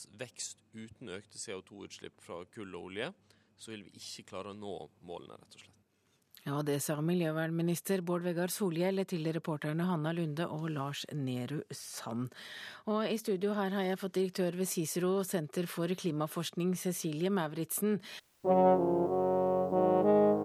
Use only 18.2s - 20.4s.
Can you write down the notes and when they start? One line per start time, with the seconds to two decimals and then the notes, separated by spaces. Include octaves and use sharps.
18.43 F#2 C#3 F#3
18.75 F3
19.07 F#3
19.70 G#2 D#3 F#3
20.02 G#3